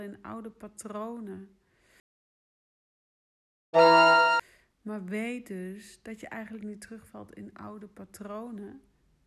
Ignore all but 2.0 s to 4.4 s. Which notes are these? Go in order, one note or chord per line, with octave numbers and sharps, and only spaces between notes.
E3 A#5 F6